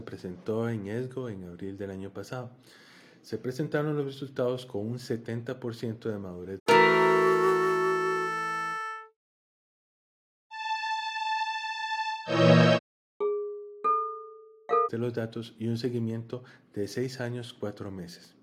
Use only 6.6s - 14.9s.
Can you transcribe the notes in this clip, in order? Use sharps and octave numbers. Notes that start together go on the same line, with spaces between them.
E3 A3 F#4 A4 A#4
A5
A#2 E3 C#5 D#5 E6 G6
G#4
A4
A4 A#4 F5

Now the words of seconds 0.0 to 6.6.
presentó en ESGO en abril del año pasado. Se presentaron los resultados con un 70% de madurez